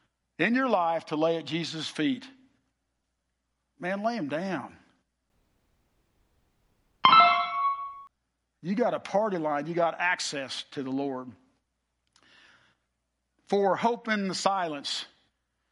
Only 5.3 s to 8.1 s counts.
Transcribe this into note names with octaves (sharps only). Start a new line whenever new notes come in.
C6
E6
F5
C#6